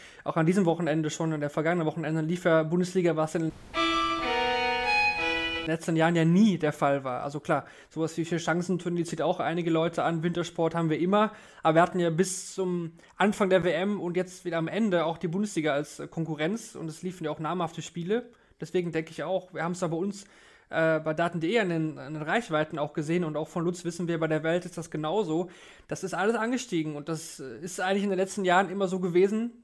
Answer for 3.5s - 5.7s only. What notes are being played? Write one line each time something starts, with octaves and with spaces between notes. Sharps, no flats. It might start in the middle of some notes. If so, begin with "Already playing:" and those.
E4 D6
B3 A#4
G#5
E4 B4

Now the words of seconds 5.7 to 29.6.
letzten Jahren ja nie der Fall war. Also klar, sowas wie vier Chancenturnier zieht auch einige Leute an. Wintersport haben wir immer. Aber wir hatten ja bis zum Anfang der WM und jetzt wieder am Ende auch die Bundesliga als Konkurrenz. Und es liefen ja auch namhafte Spiele. Deswegen denke ich auch, wir haben es da bei uns äh, bei Daten.de an den, an den Reichweiten auch gesehen und auch von Lutz wissen wir, bei der Welt ist das genauso. Das ist alles angestiegen und das ist eigentlich in den letzten Jahren immer so gewesen.